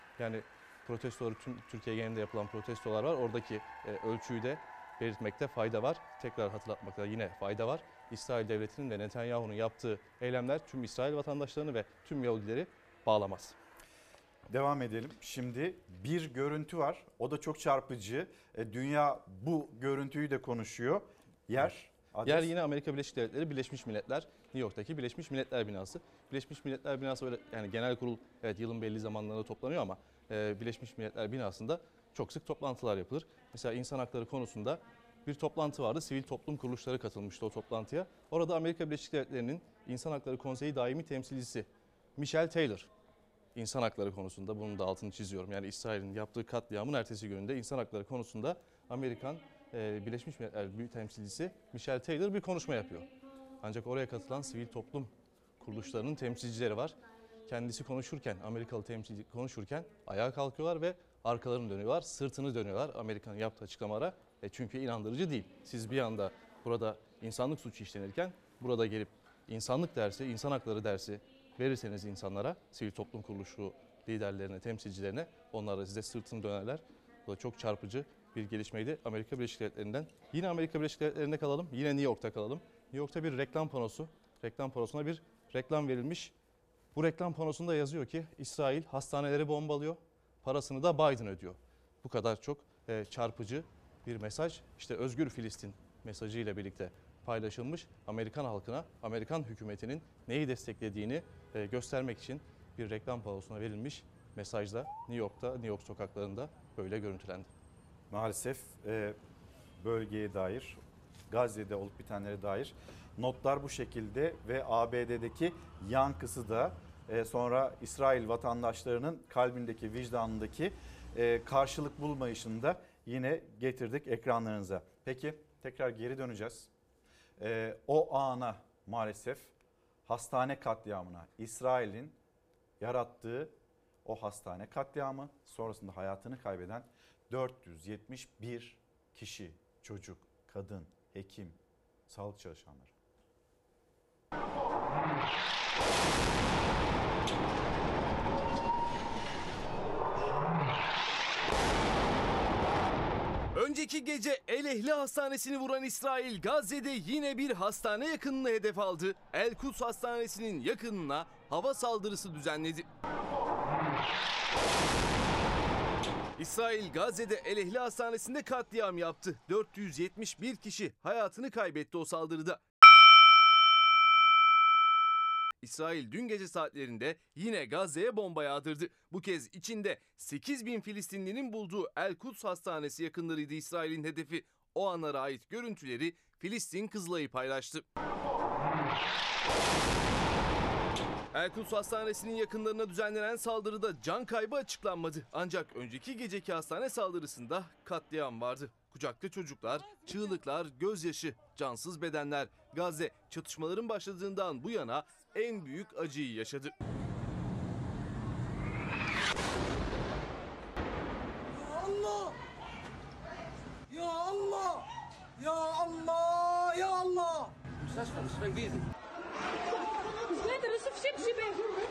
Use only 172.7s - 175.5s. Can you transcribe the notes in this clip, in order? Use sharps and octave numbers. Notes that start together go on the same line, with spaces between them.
E6 D7